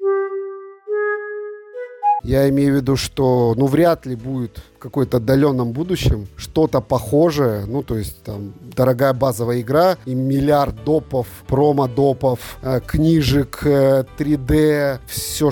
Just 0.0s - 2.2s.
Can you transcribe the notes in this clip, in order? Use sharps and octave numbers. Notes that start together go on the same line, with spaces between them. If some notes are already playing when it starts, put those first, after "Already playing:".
G4
G#4
B4
G#5